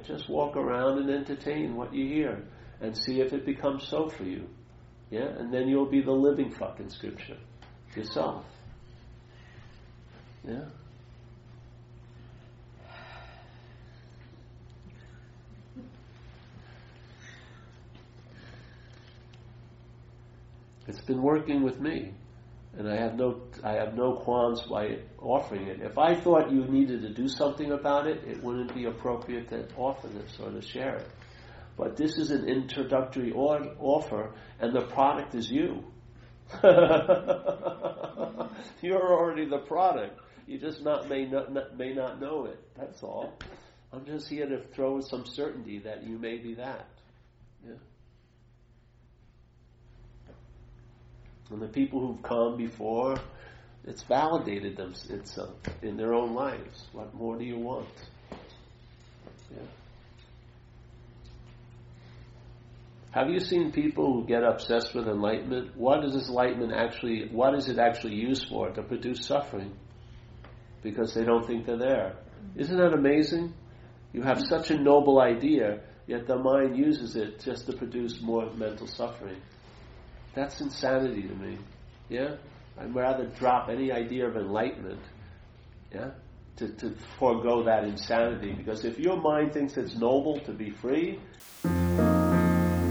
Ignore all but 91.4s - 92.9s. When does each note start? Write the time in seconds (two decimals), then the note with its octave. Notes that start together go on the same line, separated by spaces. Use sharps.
91.64 F2 F3
91.98 A#3 D#4
92.32 F3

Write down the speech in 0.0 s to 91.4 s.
Just walk around and entertain what you hear and see if it becomes so for you. Yeah? And then you'll be the living fucking scripture yourself. Yeah? It's been working with me and I have no I have no qualms by offering it. If I thought you needed to do something about it, it wouldn't be appropriate to offer this or to share it. But this is an introductory or- offer, and the product is you. You're already the product. You just not may not, not may not know it. That's all. I'm just here to throw some certainty that you may be that. Yeah. And the people who've come before, it's validated them it's uh, in their own lives. What more do you want? Yeah. Have you seen people who get obsessed with enlightenment? What is this enlightenment actually? What is it actually used for? To produce suffering, because they don't think they're there. Isn't that amazing? You have such a noble idea, yet the mind uses it just to produce more mental suffering. That's insanity to me. Yeah? I'd rather drop any idea of enlightenment. Yeah? To, to forego that insanity. Because if your mind thinks it's noble to be free